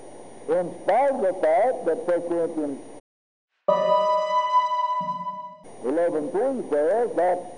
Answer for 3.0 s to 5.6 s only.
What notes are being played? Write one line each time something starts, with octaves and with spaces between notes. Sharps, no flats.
D5 D#5 B5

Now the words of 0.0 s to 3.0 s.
In spite of the fact that 1 Corinthians